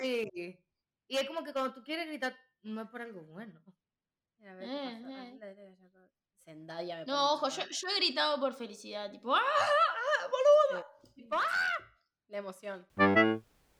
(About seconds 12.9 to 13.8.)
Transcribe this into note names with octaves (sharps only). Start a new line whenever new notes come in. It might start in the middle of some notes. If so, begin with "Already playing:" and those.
G2 D5
A2 E5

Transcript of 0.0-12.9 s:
Sí. Y es como que cuando tú quieres gritar, no es por algo bueno. A ver, ¿qué Eh? Ah, eh. Zendaya me No, ojo, yo, he gritado por felicidad, tipo, ¡ah! ah, boludo! Tipo, ¡ah! La emoción.